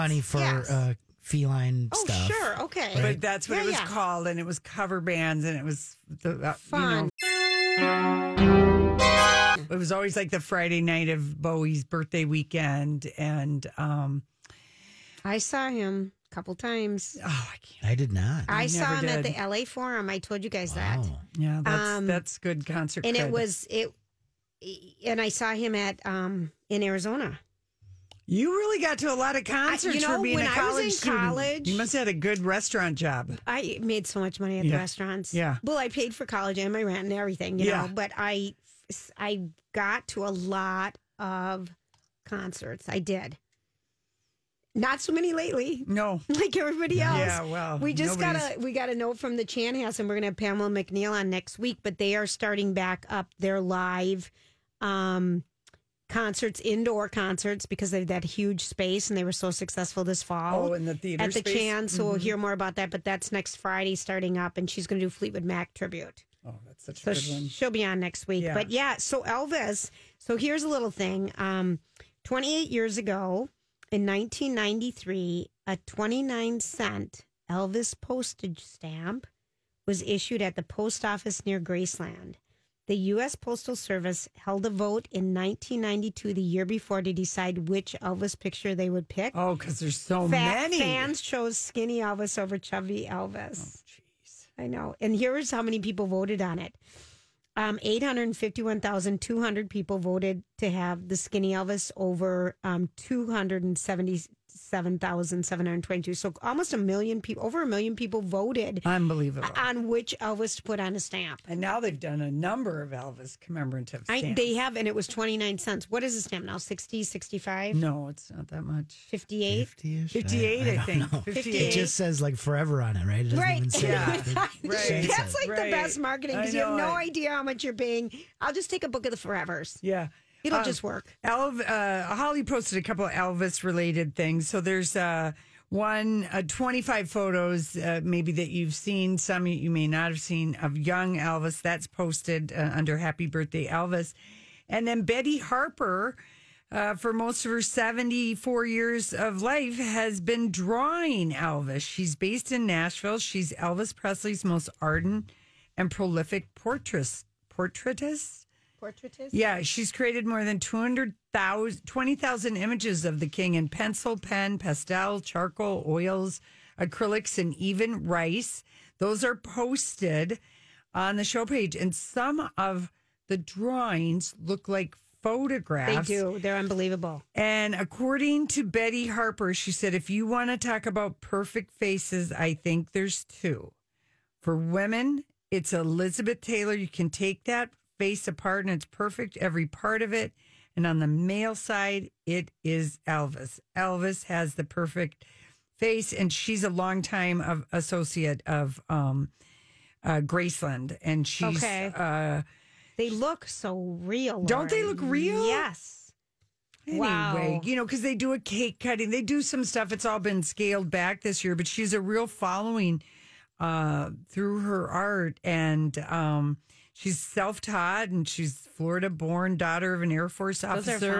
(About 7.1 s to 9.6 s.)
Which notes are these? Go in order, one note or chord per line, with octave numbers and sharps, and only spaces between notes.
F#4 A6 C7 E7
F#3 C#4
G#1 E2 G3
B4 C5 D#5 G5 C6 C#6
G5 G#5 D#6 F#6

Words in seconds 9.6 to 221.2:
You know, it was always like the Friday night of Bowie's birthday weekend, and um, I saw him a couple times. oh, I can't. I did not. I, saw never him at the LA Forum. I told you guys that. Oh. Yeah, that's Um, that's good concert, And it was it and I saw him at um in Arizona. You really got to a lot of concerts you know, for being when a I was in student. college- You must have had a good restaurant job. I made so much money at the restaurants. Yeah. Well, I paid for college and my rent and everything, you Yeah. know, but I I got to a lot of concerts. I did. Not so many lately. No, Like everybody else. Yeah, well, we just got nobody's- a we got a note from the Chan House, and we're gonna have Pamela McNeil on next week. But they are starting back up their live um, concerts, indoor concerts, because they have that huge space, and they were so successful this fall. Oh, in the theater at the space? Mm-hmm. Chan. So we'll hear more about that. But that's next Friday starting up, and she's gonna do Fleetwood Mac tribute. oh, that's such So a good one. she'll be on next week. Yeah. But yeah, so Elvis. So here's a little thing. Um, 28 years ago, in 1993, a 29 cent Elvis postage stamp was issued at the post office near Graceland. The U.S. Postal Service held a vote in 1992, the year before, to decide which Elvis picture they would pick. Oh, because there's so Fa- many. Fans chose skinny Elvis over chubby Elvis. Oh, jeez, I know. And here's how many people voted on it. Um, 851,200 people voted to have the skinny Elvis over um, 7,722. So almost a million people, over a million people voted Unbelievable. on which Elvis to put on a stamp. and now they've done a number of Elvis commemorative I, they have, and it was 29 cents. What is a stamp now? 60, 65, no, it's not that much. 58? 50-ish? 58, I, don't think. know. 58. It just says like forever on it, right? It doesn't Right. even say Yeah. what Right. That's like Right. the best marketing because you have no it. idea how much you're paying. I'll just take a book of the Forevers. Yeah. It'll Um, just work. Elv, uh, Holly posted a couple of Elvis related things. So there's uh, one, uh, 25 photos, uh, maybe that you've seen, some you, may not have seen, of young Elvis. That's posted uh, under Happy Birthday Elvis. And then Betty Harper, uh, for most of her 74 years of life, has been drawing Elvis. She's based in Nashville. She's Elvis Presley's most ardent and prolific portrait, portraitist. Portraitist? Yeah, she's created more than 200,000, 20,000 images of the king in pencil, pen, pastel, charcoal, oils, acrylics, and even rice. Those are posted on the show page. And some of the drawings look like photographs. They do. They're unbelievable. And according to Betty Harper, she said, if you want to talk about perfect faces, I think there's two. For women, it's Elizabeth Taylor. You can take that face apart and it's perfect, every part of it. And on the male side, it is Elvis. Elvis has the perfect face, and she's a longtime of associate of um, uh, Graceland. And she's Okay. uh, They look so real. Don't they look real? Yes. Anyway, Wow. you know, because they do a cake cutting, they do some stuff. It's all been scaled back this year, but she's a real following uh, through her art, and um, she's self-taught, and she's Florida-born daughter of an Air Force Those are officer.